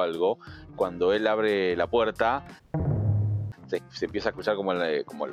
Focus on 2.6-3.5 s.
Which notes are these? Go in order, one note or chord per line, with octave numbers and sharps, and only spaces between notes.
D#3
F2
C#3
A#2
G#2